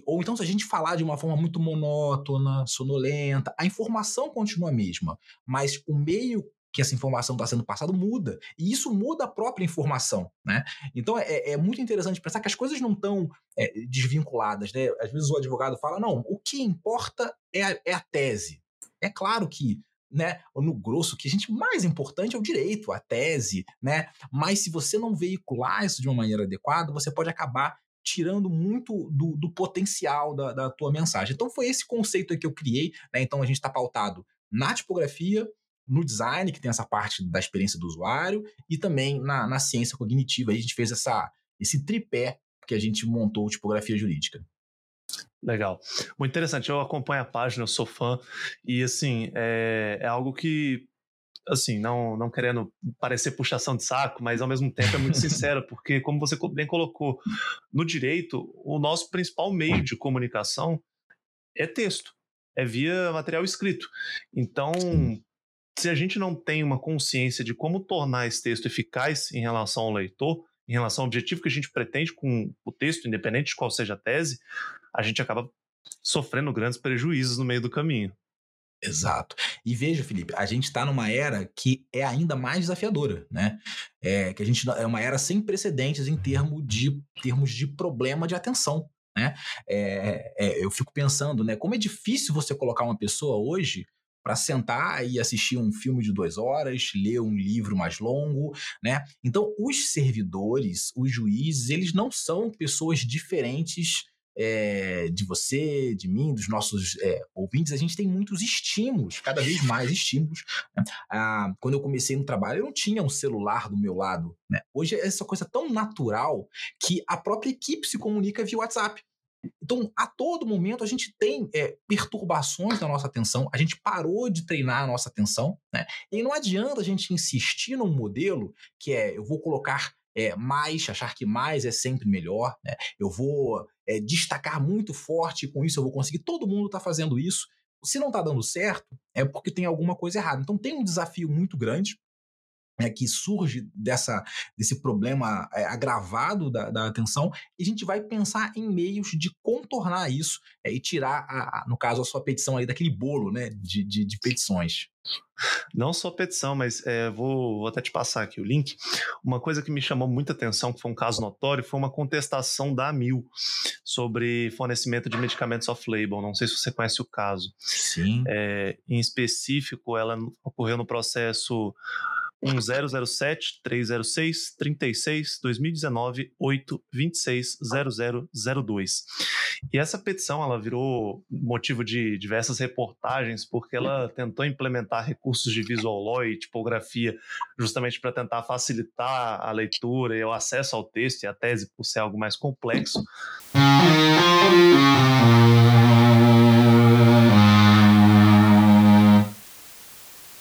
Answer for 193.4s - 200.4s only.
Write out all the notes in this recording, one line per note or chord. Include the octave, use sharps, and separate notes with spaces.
C#3
F3
D#3
F3
G3
F3
C#3
C3
A#2
G#2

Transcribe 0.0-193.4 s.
Ou então, se a gente falar de uma forma muito monótona, sonolenta, a informação continua a mesma, mas o meio que essa informação está sendo passada muda. E isso muda a própria informação. Né? Então é, é muito interessante pensar que as coisas não estão é, desvinculadas. Né? Às vezes o advogado fala: não, o que importa é a, é a tese. É claro que né, no grosso, que a gente mais importante é o direito, a tese, né? Mas se você não veicular isso de uma maneira adequada, você pode acabar tirando muito do, do potencial da, da, tua mensagem. Então foi esse conceito que eu criei, né? Então a gente está pautado na tipografia, no design, que tem essa parte da experiência do usuário, e também na, na ciência cognitiva. Aí a gente fez essa, esse tripé que a gente montou tipografia jurídica. Legal. Muito interessante. Eu acompanho a página, eu sou fã. E, assim, é, é algo que, assim, não, não querendo parecer puxação de saco, mas ao mesmo tempo é muito sincero, porque, como você bem colocou, no direito, o nosso principal meio de comunicação é texto, é via material escrito. Então, se a gente não tem uma consciência de como tornar esse texto eficaz em relação ao leitor, em relação ao objetivo que a gente pretende com o texto, independente de qual seja a tese, a gente acaba sofrendo grandes prejuízos no meio do caminho. Exato. E veja, Felipe, a gente está numa era que é ainda mais desafiadora, né? É, que a gente é uma era sem precedentes em termos de, termos de problema de atenção. Né? É, é, eu fico pensando, né? Como é difícil você colocar uma pessoa hoje para sentar e assistir um filme de duas horas, ler um livro mais longo, né? Então, os servidores, os juízes, eles não são pessoas diferentes é, de você, de mim, dos nossos é, ouvintes, a gente tem muitos estímulos, cada vez mais estímulos. Né? Ah, quando eu comecei no trabalho, eu não tinha um celular do meu lado. Né? Hoje é essa coisa tão natural que a própria equipe se comunica via WhatsApp. Então, a todo momento, a gente tem é, perturbações na nossa atenção, a gente parou de treinar a nossa atenção, né? E não adianta a gente insistir num modelo que é eu vou colocar é, mais, achar que mais é sempre melhor, né? eu vou é, destacar muito forte com isso eu vou conseguir. Todo mundo está fazendo isso. Se não está dando certo, é porque tem alguma coisa errada. Então, tem um desafio muito grande é, que surge dessa, desse problema é, agravado da, da, atenção, e a gente vai pensar em meios de contornar isso é, e tirar, a, a, no caso, a sua petição aí daquele bolo né, de, de, de petições. Não só petição, mas é, vou, vou, até te passar aqui o link. Uma coisa que me chamou muita atenção, que foi um caso notório, foi uma contestação da AMIL sobre fornecimento de medicamentos off-label. Não sei se você conhece o caso. Sim. É, em específico, ela ocorreu no processo 1007 306 36 2019 8 26 0002. E essa petição ela virou motivo de diversas reportagens porque ela tentou implementar recursos de visual law e tipografia justamente para tentar facilitar a leitura e o acesso ao texto e a tese por ser algo mais complexo.